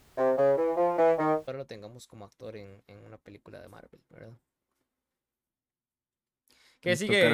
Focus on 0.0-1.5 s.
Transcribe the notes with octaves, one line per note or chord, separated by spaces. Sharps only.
C3
C#3
E3
F3
E3
D#3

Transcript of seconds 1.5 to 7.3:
ahora lo tengamos como actor en, en una película de Marvel, ¿verdad? ¿Qué sigue?